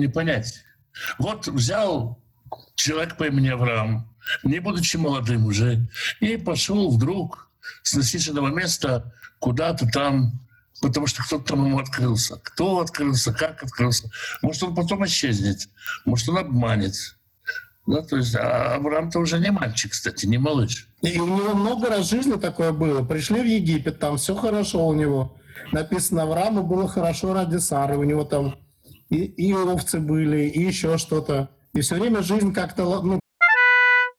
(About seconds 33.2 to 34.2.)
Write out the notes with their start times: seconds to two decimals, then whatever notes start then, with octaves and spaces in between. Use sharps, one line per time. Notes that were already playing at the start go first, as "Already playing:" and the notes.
33.42 F5
33.49 A5
33.56 B4